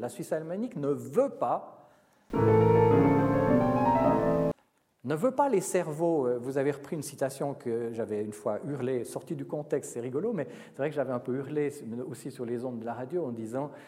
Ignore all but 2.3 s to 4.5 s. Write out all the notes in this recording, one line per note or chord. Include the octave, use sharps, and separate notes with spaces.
A2 E3 A3 A#4
A4
A#4
A4
D3 F3 A3 C#4 G#4
A4
C5
C#5
B2 G3 C4 D5
G5
G#5
A#5
E5
E3 A3 C4 D#5
D5